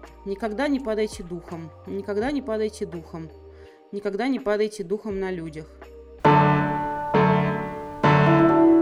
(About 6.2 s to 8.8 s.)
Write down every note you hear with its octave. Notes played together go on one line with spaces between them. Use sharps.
F#2 D3 A3 D4
F#2 D3 A3
F#2 D3 A3 D4
E4
E4
D4 F#4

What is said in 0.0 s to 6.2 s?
Никогда не падайте духом. Никогда не падайте духом. Никогда не падайте духом на людях.